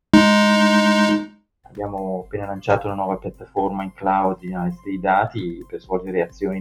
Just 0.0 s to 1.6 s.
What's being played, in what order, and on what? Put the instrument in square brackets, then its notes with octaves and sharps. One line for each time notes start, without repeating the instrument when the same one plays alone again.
[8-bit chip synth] G#3 D#4